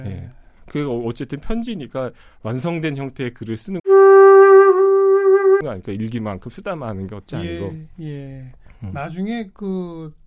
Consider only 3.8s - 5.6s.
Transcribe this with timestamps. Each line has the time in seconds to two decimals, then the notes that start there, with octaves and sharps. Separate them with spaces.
3.86 G4
4.69 F#4
4.78 G4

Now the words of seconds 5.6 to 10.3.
거 아니까 일기만큼 쓰다만 하는 게 어찌 아니고. 예. 예. 음. 나중에 그